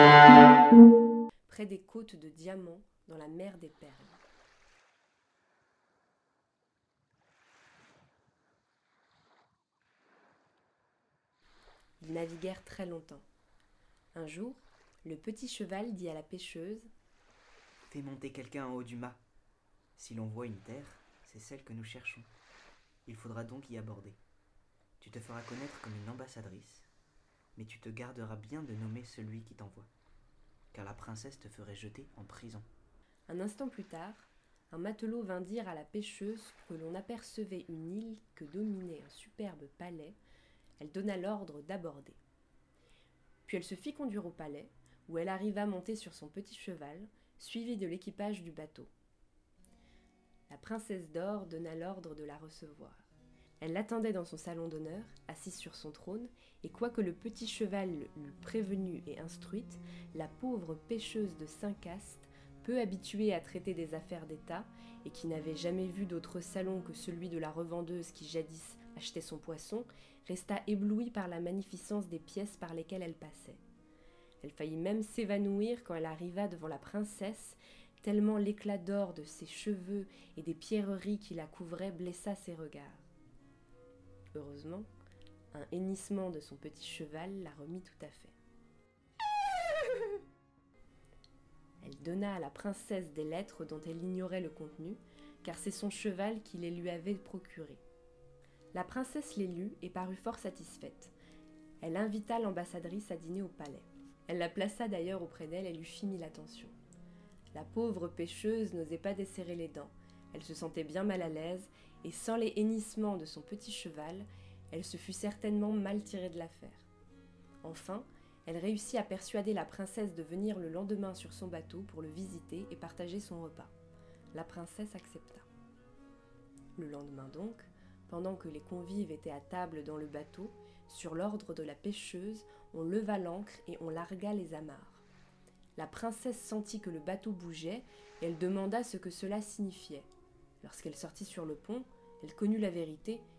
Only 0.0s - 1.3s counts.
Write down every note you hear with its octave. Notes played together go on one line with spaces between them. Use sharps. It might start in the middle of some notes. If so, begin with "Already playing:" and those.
Already playing: D3
B3
A#3